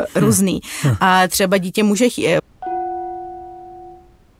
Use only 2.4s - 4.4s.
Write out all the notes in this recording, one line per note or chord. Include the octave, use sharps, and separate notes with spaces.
F4 F#5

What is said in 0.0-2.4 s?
různý. A třeba dítě může